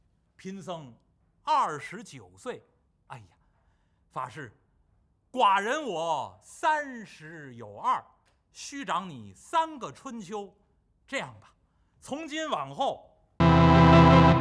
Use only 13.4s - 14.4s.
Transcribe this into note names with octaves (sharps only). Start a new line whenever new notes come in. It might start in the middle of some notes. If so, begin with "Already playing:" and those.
Already playing: E2 C3 E3
G4
E4
C4